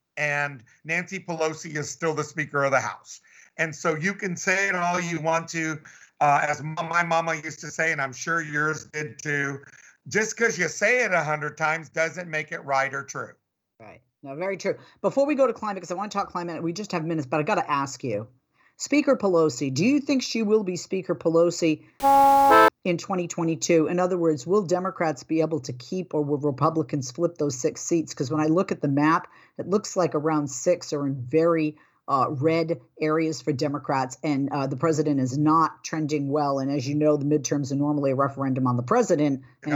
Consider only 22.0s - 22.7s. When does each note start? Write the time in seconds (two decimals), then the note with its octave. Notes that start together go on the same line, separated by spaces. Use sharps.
22.03 C#4
22.50 E4 A4 C5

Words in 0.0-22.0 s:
and Nancy Pelosi is still the Speaker of the House. And so you can say it all you want to, uh, as my mama used to say, and I'm sure yours did too. Just because you say it a hundred times doesn't make it right or true. Right. No, very true. Before we go to climate, because I want to talk climate, we just have minutes, but I got to ask you, Speaker Pelosi, do you think she will be Speaker Pelosi